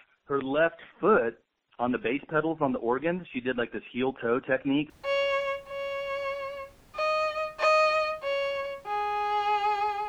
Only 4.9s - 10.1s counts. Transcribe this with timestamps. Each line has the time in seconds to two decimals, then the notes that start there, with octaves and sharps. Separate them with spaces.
5.05 C#5
5.69 C#5
6.95 D#5
7.60 D#5
8.23 C#5
8.87 G#4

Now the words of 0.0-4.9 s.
Her left foot on the bass pedals on the organ, she did like this heel toe technique.